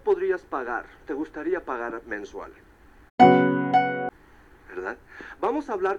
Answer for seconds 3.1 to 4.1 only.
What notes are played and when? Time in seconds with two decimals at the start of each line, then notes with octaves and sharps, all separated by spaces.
3.19 C#3 F#3 B3 F#5
3.74 F#5